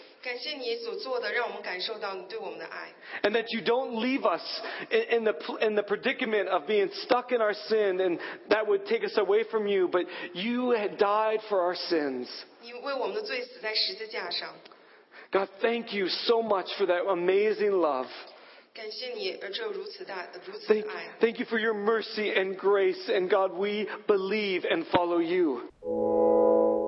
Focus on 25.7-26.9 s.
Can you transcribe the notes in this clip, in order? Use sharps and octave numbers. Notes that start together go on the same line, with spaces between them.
A2 G#4 B4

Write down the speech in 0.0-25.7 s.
感谢你所做的，让我们感受到你对我们的爱。And that you don't leave us in, in the, in the predicament of being stuck in our sin and that would take us away from you, but you had died for our sins. 你为我们的罪死在十字架上。God, thank you so much for that amazing love. 感谢你，而这如此大、如此 Thank, 的爱。thank you for your mercy and grace. And God, we believe and follow you.